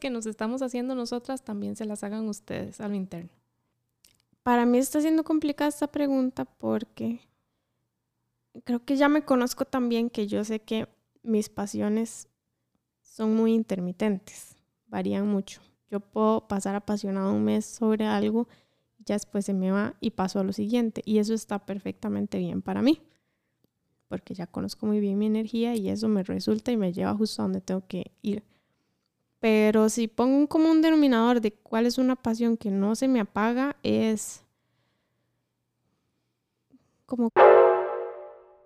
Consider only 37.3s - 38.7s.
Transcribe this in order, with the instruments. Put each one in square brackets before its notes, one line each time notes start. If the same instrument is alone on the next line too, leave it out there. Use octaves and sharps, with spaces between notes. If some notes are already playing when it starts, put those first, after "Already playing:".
[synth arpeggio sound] F#4 G#4 A#4 C5 D5 E5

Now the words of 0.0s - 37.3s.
que nos estamos haciendo nosotras también se las hagan ustedes a lo interno. Para mí está siendo complicada esta pregunta porque creo que ya me conozco también que yo sé que mis pasiones son muy intermitentes, varían mucho. Yo puedo pasar apasionado un mes sobre algo ya después se me va y paso a lo siguiente. Y eso está perfectamente bien para mí, porque ya conozco muy bien mi energía y eso me resulta y me lleva justo a donde tengo que ir. Pero si pongo un denominador de cuál es una pasión que no se me apaga, es como